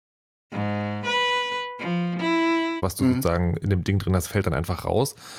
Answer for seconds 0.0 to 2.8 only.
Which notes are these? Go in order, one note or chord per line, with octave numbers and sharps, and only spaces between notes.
G#2
B4
F3
E4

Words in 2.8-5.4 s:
was du mhm. sozusagen in dem Ding drin hast, fällt dann einfach raus.